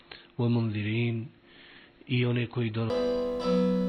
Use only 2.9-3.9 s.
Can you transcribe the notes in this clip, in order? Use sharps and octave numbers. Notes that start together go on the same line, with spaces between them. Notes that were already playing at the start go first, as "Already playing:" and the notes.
Already playing: G3 B3 E4 G#4 C5
F#3 B3 E4